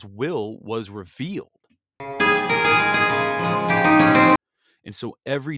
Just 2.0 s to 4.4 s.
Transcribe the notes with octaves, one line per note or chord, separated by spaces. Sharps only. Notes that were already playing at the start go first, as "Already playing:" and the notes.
Already playing: C#3
G3 G#4
A#2 A#4
G#4
G#3
G#4
C#3
F3 G#3
C#3 G4
D#4
F3 G#3 C#4
C4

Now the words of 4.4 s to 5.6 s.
And so every